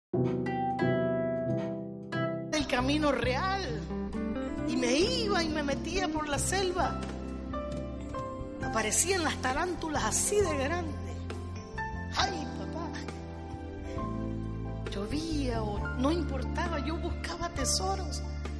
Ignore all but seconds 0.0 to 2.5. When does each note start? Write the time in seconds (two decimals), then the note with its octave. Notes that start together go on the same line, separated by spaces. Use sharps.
0.13 E2 C3 F#3
0.46 G4
0.79 E2 C3 F#3 E4
1.46 C3 E3 G3
2.12 C3 E3 G3 E4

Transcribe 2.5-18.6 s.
del camino real. Y me iba y me metía por la selva. Aparecían las tarántulas así de grandes. ¡Ay, papá! Llovía o no importaba, yo buscaba tesoros